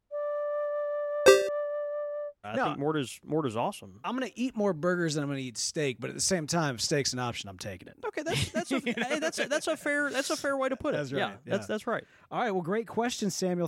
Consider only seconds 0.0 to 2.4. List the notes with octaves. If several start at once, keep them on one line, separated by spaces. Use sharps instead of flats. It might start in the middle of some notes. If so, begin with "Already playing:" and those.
D5
G4 C5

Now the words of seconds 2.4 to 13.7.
I No. think Morta's Morta's awesome. I'm gonna eat more burgers than I'm gonna eat steak, but at the same time, if steak's an option. I'm taking it. Okay, that's that's a, hey, that's a, that's a fair that's a fair way to put it. That's right, Yeah, that's yeah. that's right. All right, well, great question, Samuel.